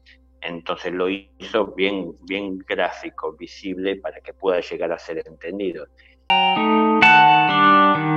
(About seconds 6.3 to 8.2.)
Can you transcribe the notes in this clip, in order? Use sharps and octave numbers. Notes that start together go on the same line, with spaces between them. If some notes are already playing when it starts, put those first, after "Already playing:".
Already playing: F#3 G5 A#5
A3 D#4
D#3 F#5 A5
G3 D4
D#3